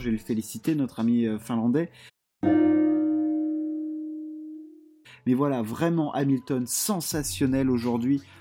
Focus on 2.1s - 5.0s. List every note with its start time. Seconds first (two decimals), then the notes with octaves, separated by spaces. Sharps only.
2.43 D#4 F4 D5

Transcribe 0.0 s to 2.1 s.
Je vais le féliciter, notre ami euh, finlandais.